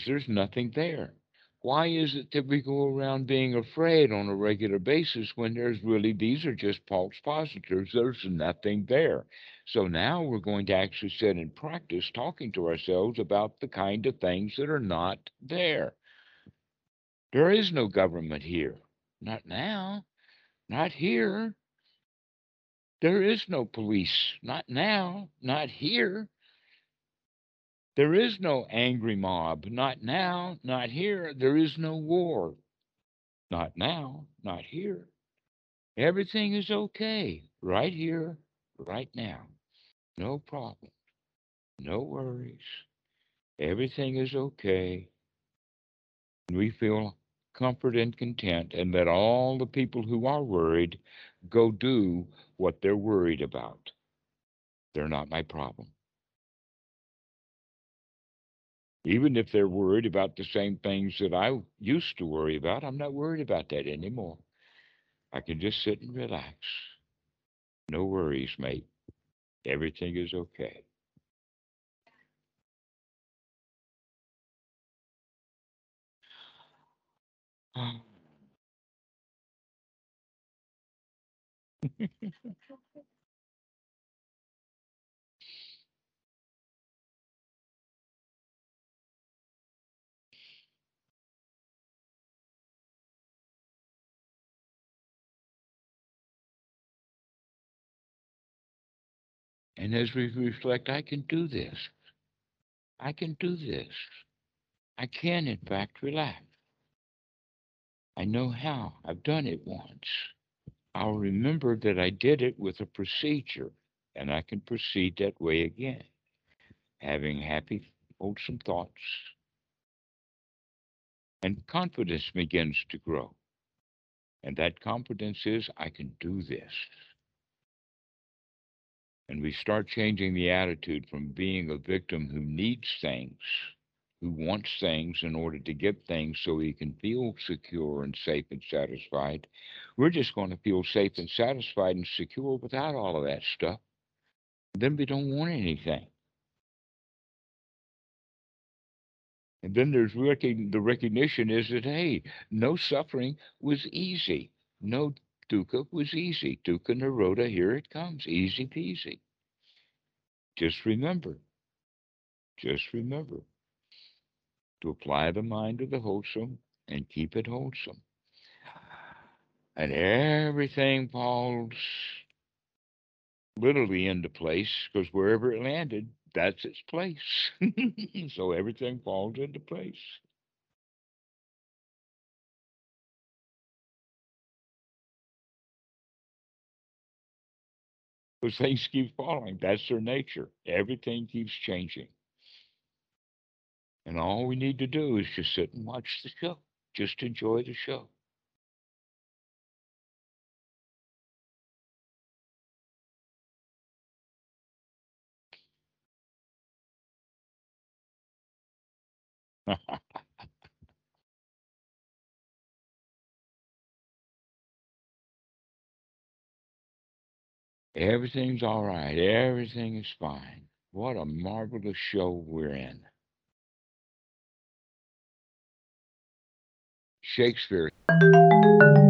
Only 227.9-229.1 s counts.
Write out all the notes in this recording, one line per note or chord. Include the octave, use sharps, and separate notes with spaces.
E3
G4
F5
G#3
G#4
D3
G3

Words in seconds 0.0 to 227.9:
there's nothing there. Why is it that we go around being afraid on a regular basis when there's really, these are just false positives? There's nothing there. So now we're going to actually sit and practice talking to ourselves about the kind of things that are not there. There is no government here. Not now. Not here. There is no police. Not now. Not here. There is no angry mob. Not now, not here. There is no war. Not now, not here. Everything is okay right here, right now. No problem. No worries. Everything is okay. We feel comfort and content, and let all the people who are worried go do what they're worried about. They're not my problem. Even if they're worried about the same things that I used to worry about, I'm not worried about that anymore. I can just sit and relax. No worries, mate. Everything is okay. And as we reflect, I can do this. I can do this. I can, in fact, relax. I know how. I've done it once. I'll remember that I did it with a procedure, and I can proceed that way again, having happy, wholesome thoughts. And confidence begins to grow. And that confidence is, I can do this. And we start changing the attitude from being a victim who needs things, who wants things in order to get things so he can feel secure and safe and satisfied. We're just going to feel safe and satisfied and secure without all of that stuff. Then we don't want anything. And then there's the recognition is that, hey, no suffering was easy. No dukkha was easy. Dukkha nirodha, here it comes. Easy peasy. Just remember. Just remember to apply the mind to the wholesome and keep it wholesome. And everything falls literally into place because wherever it landed, that's its place. so everything falls into place. Because things keep falling. That's their nature. Everything keeps changing. And all we need to do is just sit and watch the show. Just enjoy the show. Everything's all right. Everything is fine. What a marvelous show we're in. Shakespeare